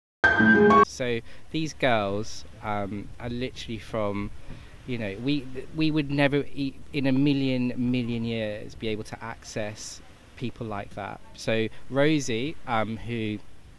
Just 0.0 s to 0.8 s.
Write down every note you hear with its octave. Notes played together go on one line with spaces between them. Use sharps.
G6
A2
G#3
C#6